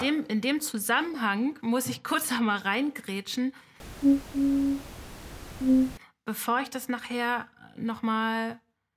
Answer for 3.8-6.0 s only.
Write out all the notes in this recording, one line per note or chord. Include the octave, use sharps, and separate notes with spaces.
C#4
C#4
C4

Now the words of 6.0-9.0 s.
bevor ich das nachher noch mal